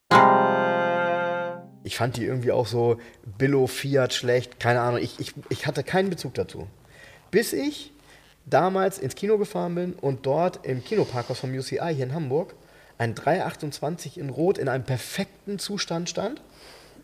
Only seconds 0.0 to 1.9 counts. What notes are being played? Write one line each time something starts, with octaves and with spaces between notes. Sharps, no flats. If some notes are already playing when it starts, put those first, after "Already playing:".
C3 F3 G3 G#3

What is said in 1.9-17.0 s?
Ich fand die irgendwie auch so Billo, Fiat schlecht, keine Ahnung. Ich, ich, ich hatte keinen Bezug dazu. Bis ich damals ins Kino gefahren bin und dort im Kinoparkhaus vom UCI hier in Hamburg ein 328 in Rot in einem perfekten Zustand stand